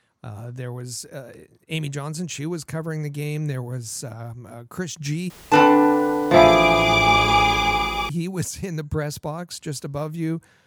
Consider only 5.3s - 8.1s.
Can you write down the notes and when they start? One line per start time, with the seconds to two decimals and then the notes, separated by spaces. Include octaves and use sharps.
5.52 D3 C4 D4 B4 A5
6.31 A1 F3 E4 G#4 D6